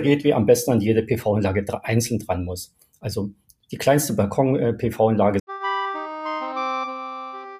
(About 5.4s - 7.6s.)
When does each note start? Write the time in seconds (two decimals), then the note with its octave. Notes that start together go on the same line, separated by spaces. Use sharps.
5.48 G4
5.63 B5
5.94 D#4
6.25 C6
6.41 C4
6.56 D6
6.87 C4
7.33 G4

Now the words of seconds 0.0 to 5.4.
Gateway am besten an jede PV-Anlage einzeln dran muss. Also die kleinste Balkon-PV-Anlage